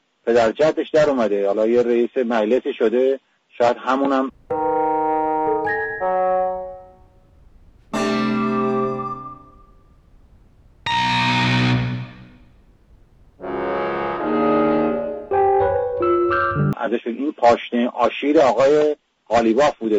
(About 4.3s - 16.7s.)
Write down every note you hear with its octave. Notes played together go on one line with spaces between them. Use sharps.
D#3 B4
A4
G#5 G#6 A#6
F#3
C3 G3 A3 C4 D4 D6
B1 A#5
C#2 F#2 C#3 F3 F#3
D#2 F3 G#3 D4 D#4 G#4
G4 C5 G5 G#5
B4 C#5
F4 C#5 E6
D6 E6 F6 G6
D3 G3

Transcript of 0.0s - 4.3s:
پدر جدش در اومده. حالا یه رئیس مجلسی شده. شاید همونم